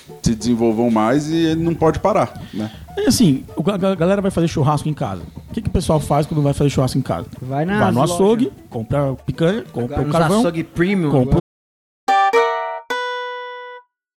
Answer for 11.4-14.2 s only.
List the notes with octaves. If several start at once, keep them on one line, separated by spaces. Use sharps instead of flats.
G4 D5
A#4 D5 E5 F#5
B4